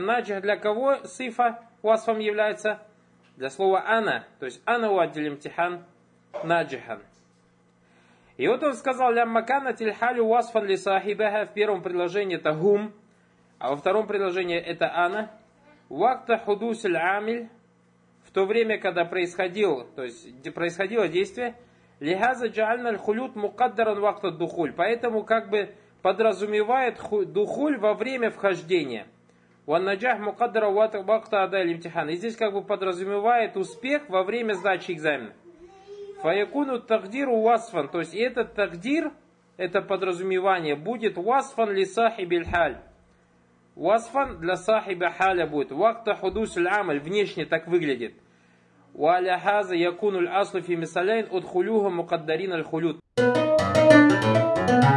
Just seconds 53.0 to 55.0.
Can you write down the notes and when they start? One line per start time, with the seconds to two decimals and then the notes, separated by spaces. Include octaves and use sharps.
53.18 B3
53.35 D#4
53.59 G2
53.75 D#4
53.90 D4
54.10 G3
54.22 A2
54.35 E4
54.56 F#2
54.68 B3
54.82 C#3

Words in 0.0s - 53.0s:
Наджих для кого сифа васфом является? Для слова ана. То есть ана уадди имтихан наджихан. И вот он сказал, лям макана тильхалю васфан ли сахибаха. В первом предложении это гум, а во втором предложении это ана. Вакта худусель амиль. В то время, когда происходил, то есть происходило действие, лихаза джальна хулют мукаддаран вакта духуль. Поэтому как бы подразумевает духуль во время вхождения. Ваннаджах мукаддара вакта адаль имтихан. И здесь как бы подразумевает успех во время сдачи экзамена. Фаякуну тагдиру васфан. То есть этот тагдир, это подразумевание, будет васфан ли сахибиль халь. Васфан для сахиба халя будет. Вакта худус амаль. Внешне так выглядит. Уаля хаза якунуль аслу фи от хулюха мукаддарин аль хулют.